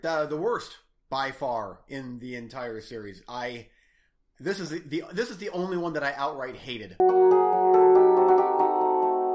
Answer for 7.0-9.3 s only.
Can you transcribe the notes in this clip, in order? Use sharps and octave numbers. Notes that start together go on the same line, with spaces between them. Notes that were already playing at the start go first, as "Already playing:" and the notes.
Already playing: F#3
A#3 F#4
F#3 G#4
F#3
A#3 A4
D#4 G4
C4 F#4
F#4
D#4 G4
D#4 F#4
A3
A3